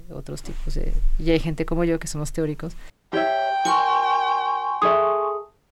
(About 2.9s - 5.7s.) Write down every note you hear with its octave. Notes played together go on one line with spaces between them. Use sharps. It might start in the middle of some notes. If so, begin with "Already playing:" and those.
G4 C#5 E5 G5
F#4 A#4 G#5 C6 C#6
G#4 A4 E5 D#6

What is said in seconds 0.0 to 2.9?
otros tipos de... y hay gente como yo que somos teóricos